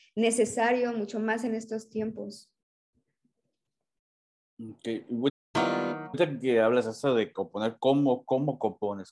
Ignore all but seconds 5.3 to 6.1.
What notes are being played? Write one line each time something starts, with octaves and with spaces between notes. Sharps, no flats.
D#3 F#3 G3 A#3 B3 E4 F4 F#5